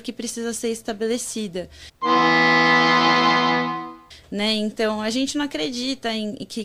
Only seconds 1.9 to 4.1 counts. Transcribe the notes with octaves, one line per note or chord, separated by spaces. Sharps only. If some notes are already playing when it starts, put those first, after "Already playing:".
E3 B3 C6